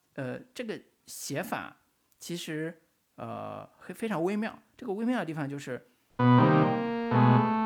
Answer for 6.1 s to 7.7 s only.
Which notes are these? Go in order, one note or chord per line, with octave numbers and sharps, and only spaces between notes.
B2 B3
C3 D#3 G3 A#3
B2 G#3 A3